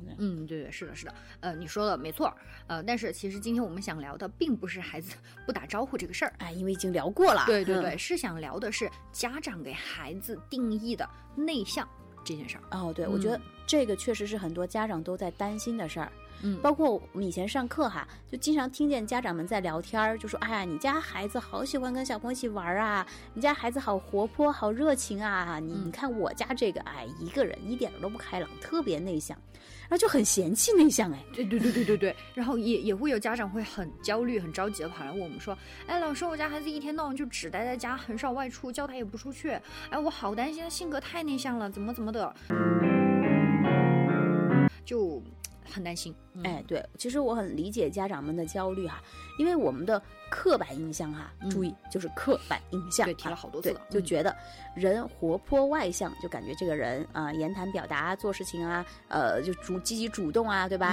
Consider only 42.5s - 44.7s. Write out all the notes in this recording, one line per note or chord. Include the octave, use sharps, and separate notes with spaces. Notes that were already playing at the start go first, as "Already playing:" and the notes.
Already playing: A2 F3 G#3
G2 E3 G3 C4
G2 D#3 G#3 C#4
C#3 F3 A#3 C#4 F#4
D3 F3 G#3
C#3 F#3 B3